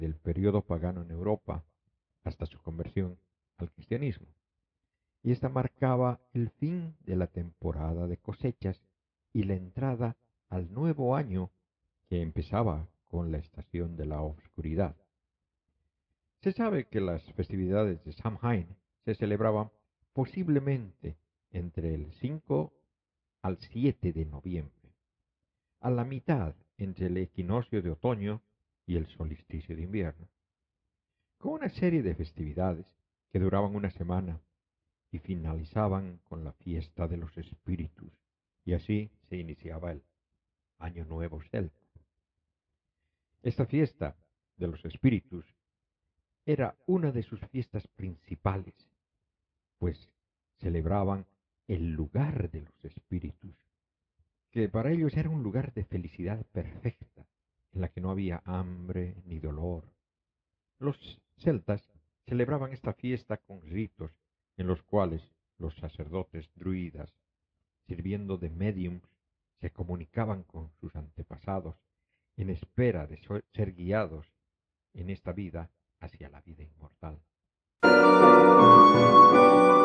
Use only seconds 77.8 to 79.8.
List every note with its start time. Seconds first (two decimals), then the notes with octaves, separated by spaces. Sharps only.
77.83 F#3 B3 D4 F4 A#4 F6
78.02 D6
78.20 F#3 B3 D4 F4 A#4
78.57 B2 G#3 B3 D4 C#6
78.94 B2 G#3 B3 D4
79.31 F#3 B3 D4 G4 B4 D6
79.69 B4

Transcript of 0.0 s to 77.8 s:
del periodo pagano en Europa, hasta su conversión al cristianismo. Y esta marcaba el fin de la temporada de cosechas y la entrada al nuevo año que empezaba con la estación de la oscuridad. Se sabe que las festividades de Samhain se celebraban posiblemente entre el 5 al 7 de noviembre, a la mitad entre el equinoccio de otoño y el solsticio de invierno, con una serie de festividades que duraban una semana y finalizaban con la fiesta de los espíritus y así se iniciaba el Año Nuevo Celta. Esta fiesta de los espíritus era una de sus fiestas principales, pues celebraban el lugar de los espíritus, que para ellos era un lugar de felicidad perfecta, en la que no había hambre ni dolor. Los celtas celebraban esta fiesta con ritos en los cuales los sacerdotes druidas, sirviendo de mediums, se comunicaban con sus antepasados en espera de ser guiados en esta vida hacia la vida inmortal.